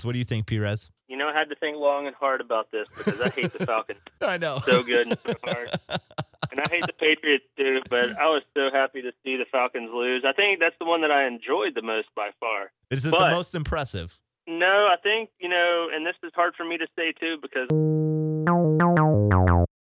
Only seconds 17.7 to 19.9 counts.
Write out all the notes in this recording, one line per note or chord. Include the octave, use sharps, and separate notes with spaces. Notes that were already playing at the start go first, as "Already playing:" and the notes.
Already playing: D#3
F3
D#3
F3
D#3
G#2
F#2
F2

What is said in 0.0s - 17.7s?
What do you think, Perez? You know, I had to think long and hard about this because I hate the Falcons I know. so good and so hard. And I hate the Patriots too, but I was so happy to see the Falcons lose. I think that's the one that I enjoyed the most by far. Is it the most impressive? No, I think, you know, and this is hard for me to say too because